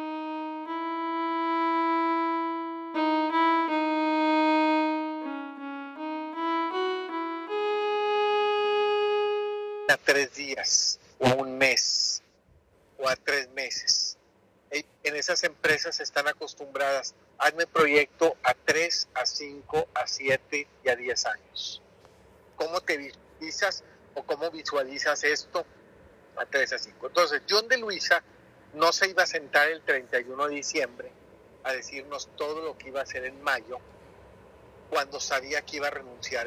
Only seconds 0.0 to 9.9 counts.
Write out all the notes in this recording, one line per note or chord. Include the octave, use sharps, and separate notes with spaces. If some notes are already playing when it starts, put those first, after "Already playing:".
Already playing: D#4
E4
D#4
E4
D#4
C#4
C#4
D#4
E4
F#4
E4
G#4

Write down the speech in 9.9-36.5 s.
a tres días o a un mes o a tres meses. En esas empresas están acostumbradas, hazme proyecto a tres, a cinco, a siete y a diez años. ¿Cómo te visualizas o cómo visualizas esto a tres a cinco? Entonces, John de Luisa no se iba a sentar el 31 de diciembre a decirnos todo lo que iba a hacer en mayo, cuando sabía que iba a renunciar